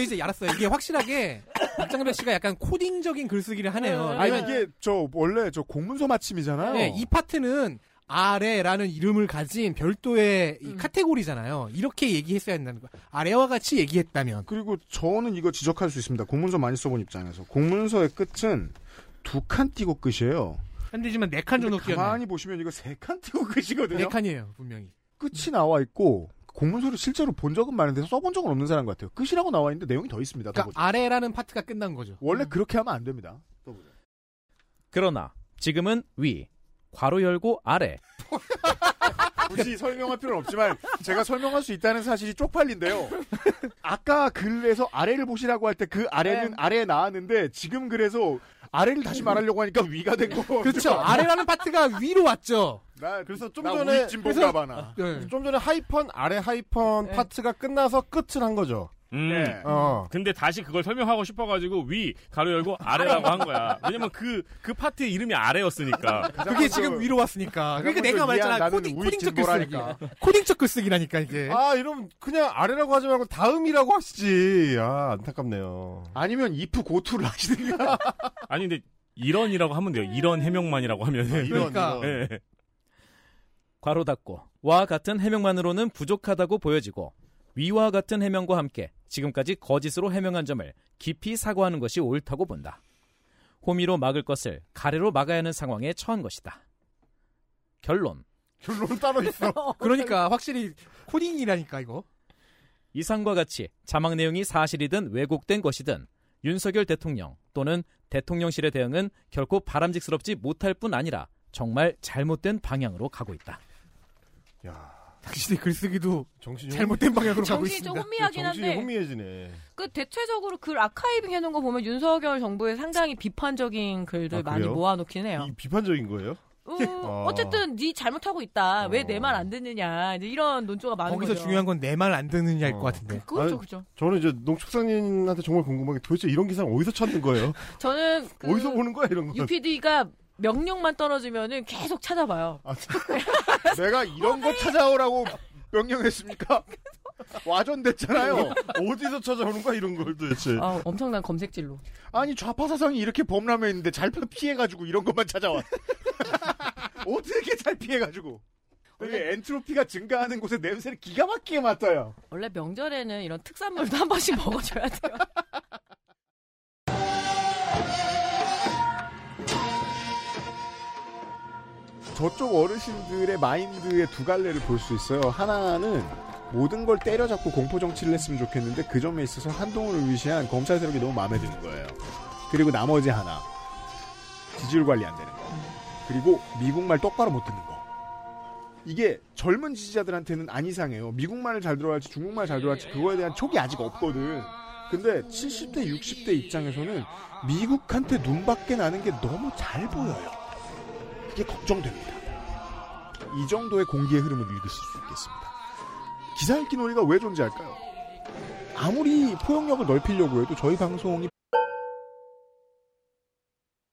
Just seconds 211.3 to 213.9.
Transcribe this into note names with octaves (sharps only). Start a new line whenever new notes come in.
B4 C#5 A5